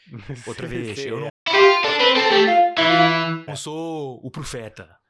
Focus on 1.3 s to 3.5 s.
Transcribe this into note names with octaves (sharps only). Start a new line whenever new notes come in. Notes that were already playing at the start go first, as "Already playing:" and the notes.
E4
F4 G4
D4 A4
C4 B4
C4 A4
A4
A3 G4
F4
E3 E4
F4
E4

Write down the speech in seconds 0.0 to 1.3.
outra vez, eu é.